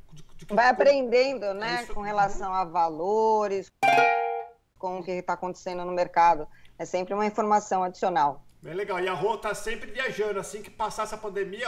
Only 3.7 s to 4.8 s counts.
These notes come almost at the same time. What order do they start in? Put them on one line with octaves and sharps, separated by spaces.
G5 F5 G#5 A#4